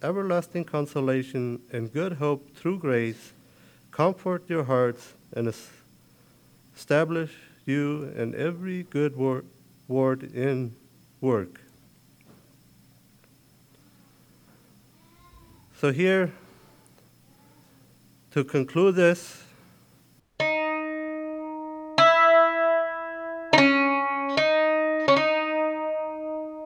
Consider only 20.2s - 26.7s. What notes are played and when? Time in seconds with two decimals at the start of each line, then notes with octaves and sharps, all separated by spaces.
20.40 D#4
21.98 E4
23.53 D#4
23.58 C#4
24.37 D#4
25.08 C#4
25.16 D#4